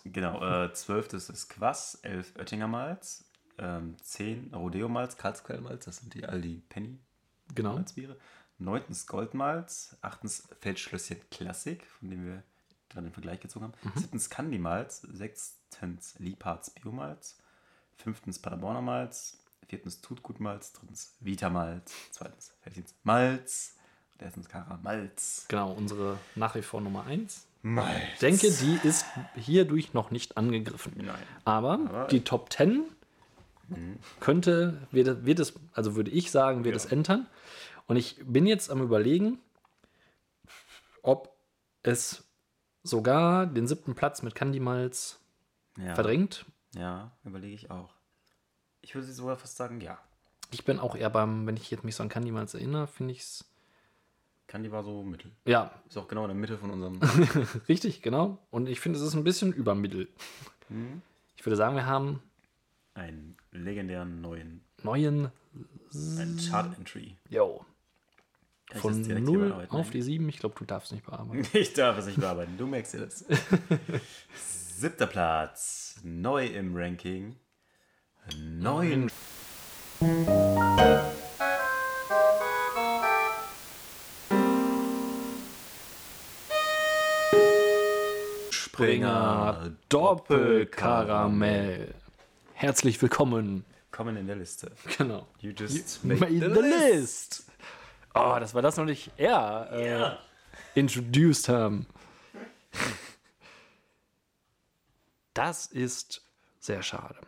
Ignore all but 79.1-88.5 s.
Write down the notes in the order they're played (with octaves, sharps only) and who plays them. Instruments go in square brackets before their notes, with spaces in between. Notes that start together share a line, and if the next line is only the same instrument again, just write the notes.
[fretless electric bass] E3
[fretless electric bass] G2 [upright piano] D#5
[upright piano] A#5 F6
[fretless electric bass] D2 [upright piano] A#4 F#7 [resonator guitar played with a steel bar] C5 D#5 F#5
[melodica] C#4 E5 F#5 G#5
C5
G#3 G4 C5
G#4 B4 C#6
A#3 C#6 E6
G4 A4 E5 G5
[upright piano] G3 A#3 C4
[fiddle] D#5
[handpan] G#4